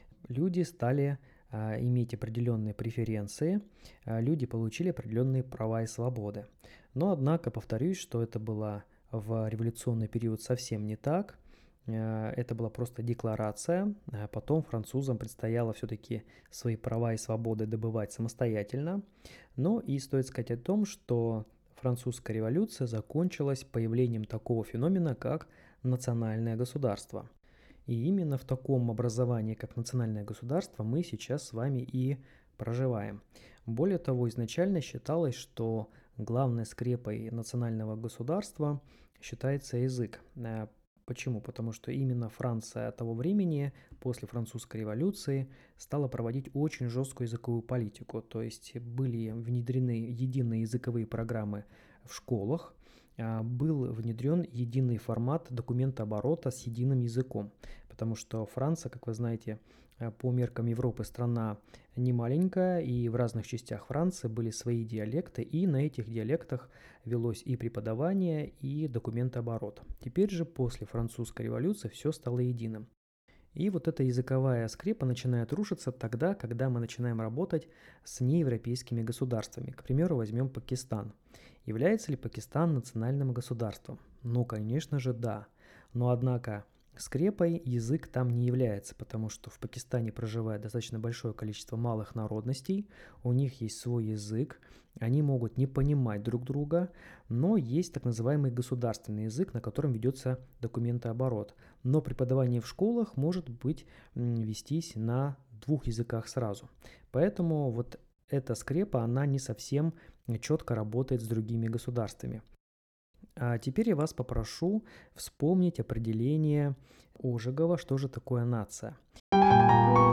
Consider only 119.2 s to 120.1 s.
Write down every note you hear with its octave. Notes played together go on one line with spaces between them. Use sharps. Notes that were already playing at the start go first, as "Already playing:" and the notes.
G3 G5
G#5
A#2 G5
G#5
A#2 A#5
B3
C#6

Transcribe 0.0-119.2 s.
люди стали иметь определенные преференции, а, люди получили определенные права и свободы. Но, однако, повторюсь, что это было в революционный период совсем не так. А, это была просто декларация. Потом французам предстояло все-таки свои права и свободы добывать самостоятельно. Но и стоит сказать о том, что французская революция закончилась появлением такого феномена, как национальное государство. И именно в таком образовании, как национальное государство, мы сейчас с вами и проживаем. Более того, изначально считалось, что главной скрепой национального государства считается язык. Э, почему? Потому что именно Франция того времени, после французской революции, стала проводить очень жесткую языковую политику. То есть были внедрены единые языковые программы в школах, а, был внедрен единый формат документа оборота с единым языком, потому что Франция, как вы знаете, а, по меркам Европы страна не маленькая, и в разных частях Франции были свои диалекты, и на этих диалектах велось и преподавание, и документооборот. Теперь же после французской революции все стало единым. И вот эта языковая скрепа начинает рушиться тогда, когда мы начинаем работать с неевропейскими государствами. К примеру, возьмем Пакистан. Является ли Пакистан национальным государством? Ну, конечно же, да. Но однако Скрепой язык там не является, потому что в Пакистане проживает достаточно большое количество малых народностей, у них есть свой язык, они могут не понимать друг друга, но есть так называемый государственный язык, на котором ведется документооборот. Но преподавание в школах может быть вестись на двух языках сразу. Поэтому вот эта скрепа, она не совсем четко работает с другими государствами. А теперь я вас попрошу вспомнить определение Ожегова, что же такое нация.